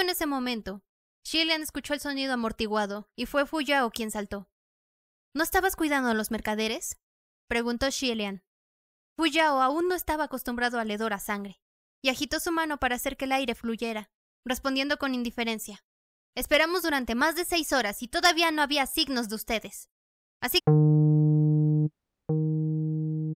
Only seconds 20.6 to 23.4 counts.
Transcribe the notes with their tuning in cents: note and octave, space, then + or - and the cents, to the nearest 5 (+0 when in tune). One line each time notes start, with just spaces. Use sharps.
D#3 -40
D#3 +5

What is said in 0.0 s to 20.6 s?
en ese momento, Xielian escuchó el sonido amortiguado y fue Fuyao quien saltó. ¿No estabas cuidando a los mercaderes? preguntó Xielian. Fuyao aún no estaba acostumbrado al hedor a sangre, y agitó su mano para hacer que el aire fluyera, respondiendo con indiferencia. Esperamos durante más de seis horas y todavía no había signos de ustedes. Así